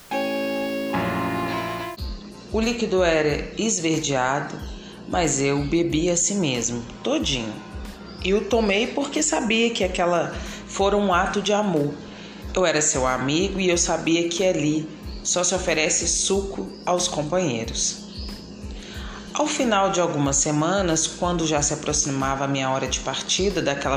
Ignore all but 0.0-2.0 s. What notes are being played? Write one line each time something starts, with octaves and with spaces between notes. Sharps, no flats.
A1 C#5 G5 G#5
A#1 F#2 F4 G#5
E4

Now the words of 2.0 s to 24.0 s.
O líquido era esverdeado, mas eu bebi a si mesmo, todinho. E o tomei porque sabia que aquela fora um ato de amor. Eu era seu amigo e eu sabia que ali só se oferece suco aos companheiros. Ao final de algumas semanas, quando já se aproximava a minha hora de partida daquela